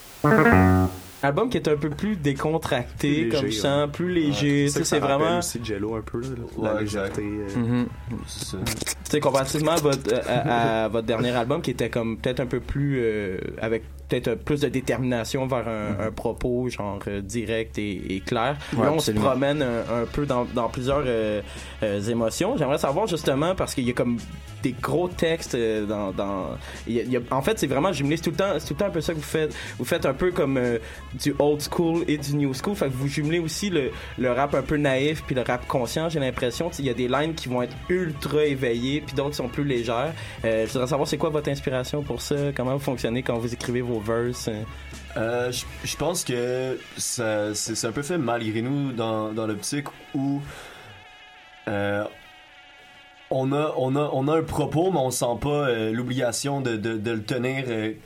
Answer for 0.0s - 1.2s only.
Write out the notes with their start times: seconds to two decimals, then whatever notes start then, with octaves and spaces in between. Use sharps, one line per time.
0.24 D3
0.31 A3
0.38 D#3
0.45 A#3
0.52 F#2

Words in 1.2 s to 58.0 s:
album qui est un peu plus décontracté, Plus comme sens, plus léger. Tu sais, c'est vraiment. C'est Jello un peu, là, la Ouais, légèreté. euh. C'est ça. Tu sais, comparativement à votre, euh, à, à votre dernier album qui était comme peut-être un peu plus euh, avec peut-être euh, plus de détermination vers un, un propos genre euh, direct et, et clair. Ouais, Là, on se promène un, un peu dans, dans plusieurs euh, euh, émotions. J'aimerais savoir justement parce qu'il y a comme des gros textes euh, dans, dans il y a- il y a- en fait c'est vraiment jumelé. Tout le temps c'est tout le temps un peu ça que vous faites. Vous faites un peu comme euh, du old school et du new school. Fait que vous jumelez aussi le, le rap un peu naïf puis le rap conscient j'ai l'impression. Il y a des lines qui vont être ultra éveillées puis d'autres qui sont plus légères. Euh, je voudrais savoir c'est quoi votre inspiration pour ça? Comment vous fonctionnez quand vous écrivez vos verses euh? Je pense que ça- c'est un peu fait malgré nous dans, dans l'optique où euh, on, a, on, a, on a un propos, mais on sent pas euh, l'obligation de, de, le tenir